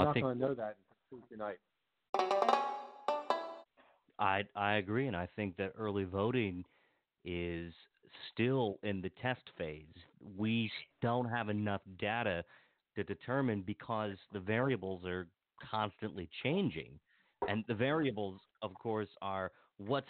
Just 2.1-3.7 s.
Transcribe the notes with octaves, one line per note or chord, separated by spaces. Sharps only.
G3
F#3
G3
A#3
C4
C#4
D4
E4